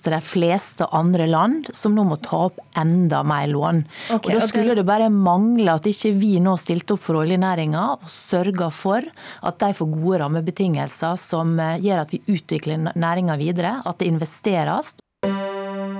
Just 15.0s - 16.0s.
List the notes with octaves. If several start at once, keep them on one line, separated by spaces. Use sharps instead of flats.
G3